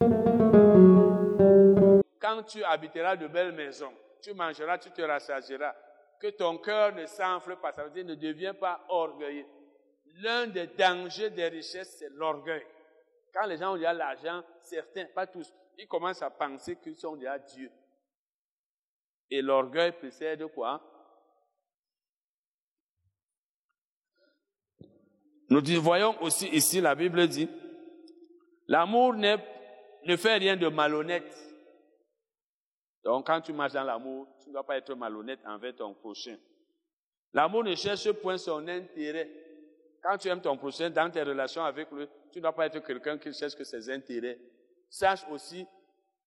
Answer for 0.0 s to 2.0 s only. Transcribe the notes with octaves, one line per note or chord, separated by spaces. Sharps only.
A#3
A3
A#3
A3
G#3
F#3
G#3
G3
G#3
G3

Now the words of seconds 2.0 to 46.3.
quand tu habiteras de belles maisons, tu mangeras, tu te rassasiras. Que ton cœur ne s'enfle pas, ça veut dire ne deviens pas orgueilleux. L'un des dangers des richesses, c'est l'orgueil. Quand les gens ont déjà l'argent, certains, pas tous, ils commencent à penser qu'ils sont déjà Dieu. Et l'orgueil précède quoi? Nous voyons aussi ici, la Bible dit, l'amour ne fait rien de malhonnête. Donc, quand tu marches dans l'amour, tu ne dois pas être malhonnête envers ton prochain. L'amour ne cherche point son intérêt. Quand tu aimes ton prochain dans tes relations avec lui, tu ne dois pas être quelqu'un qui cherche que ses intérêts. Sache aussi,